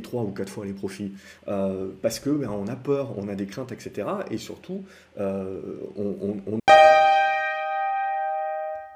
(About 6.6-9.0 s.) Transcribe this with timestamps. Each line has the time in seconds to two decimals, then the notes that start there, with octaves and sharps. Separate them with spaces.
6.68 D#5 G5